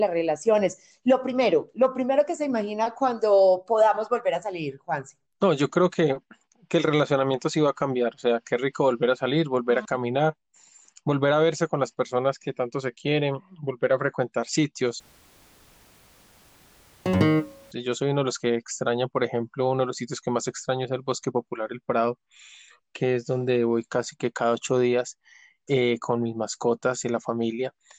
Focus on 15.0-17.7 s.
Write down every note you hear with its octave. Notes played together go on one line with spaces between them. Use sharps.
F#3
F#2
D#3